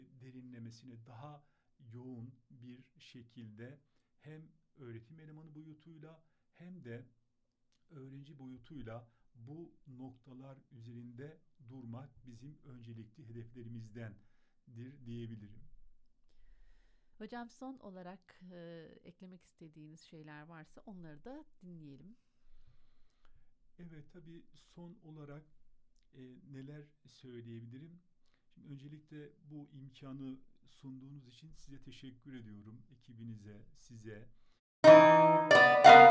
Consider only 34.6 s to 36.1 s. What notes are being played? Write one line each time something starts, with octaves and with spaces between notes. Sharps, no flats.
E3 D#4
B3 D5
B3 A#4 F5 F#5